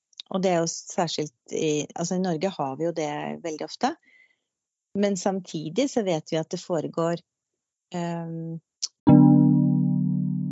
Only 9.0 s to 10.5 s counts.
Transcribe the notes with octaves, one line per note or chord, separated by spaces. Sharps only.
D3 F#3 B3 D4